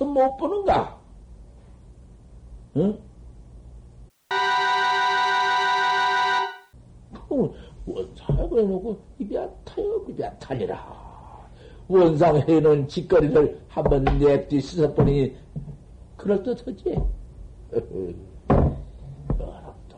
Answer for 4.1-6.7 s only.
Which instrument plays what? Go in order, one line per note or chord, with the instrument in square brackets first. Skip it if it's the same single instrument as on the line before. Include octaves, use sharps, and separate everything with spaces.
[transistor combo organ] G4 F#5 A#5 B5